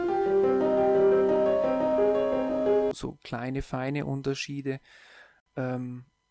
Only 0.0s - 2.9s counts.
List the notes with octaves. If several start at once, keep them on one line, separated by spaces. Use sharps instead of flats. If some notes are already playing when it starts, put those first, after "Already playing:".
Already playing: F4
G4
G3
C4
D#4
G4
G3
C4
D#4
C#5
C4
D#4
G#4
C#5
C4
D#4
G#4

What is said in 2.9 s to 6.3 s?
so kleine, feine Unterschiede. Ähm,